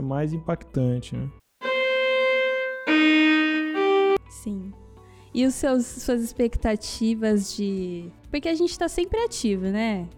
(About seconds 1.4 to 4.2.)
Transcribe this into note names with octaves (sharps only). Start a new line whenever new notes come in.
C5
D#4
G4